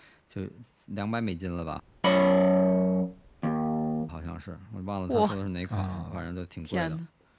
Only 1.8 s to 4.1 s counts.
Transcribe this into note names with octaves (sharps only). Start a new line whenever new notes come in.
F#2 C#5 D5 B5
D#2